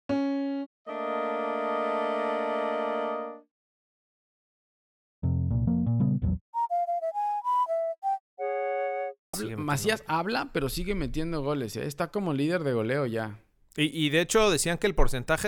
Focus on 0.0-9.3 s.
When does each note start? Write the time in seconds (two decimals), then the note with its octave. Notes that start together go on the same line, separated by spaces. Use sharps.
0.09 C#4
0.87 A3 A#3 D4 D#5
5.23 F2 C3
5.51 C2 A#2
5.67 F1 F3 A#3
5.86 A#2
5.99 A#2 C#3 G3 B3
6.22 A#1 E2 C#3 F#3
6.55 A#5
6.70 F5
6.87 F5
7.01 E5
7.14 G#5
7.44 B5
7.68 E5
8.04 G5
8.39 G#4 C#5 F#5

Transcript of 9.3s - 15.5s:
Macías, habla, pero sigue metiendo goles. ¿eh? Está como líder de goleo ya. Y, de hecho decían que el porcentaje